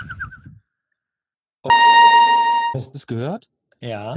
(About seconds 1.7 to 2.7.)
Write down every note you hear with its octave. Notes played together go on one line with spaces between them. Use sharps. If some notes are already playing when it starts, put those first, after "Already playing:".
Already playing: A#5